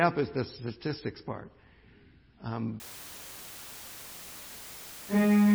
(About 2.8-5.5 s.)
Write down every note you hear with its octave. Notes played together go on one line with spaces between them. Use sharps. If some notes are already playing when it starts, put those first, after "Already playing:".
G#3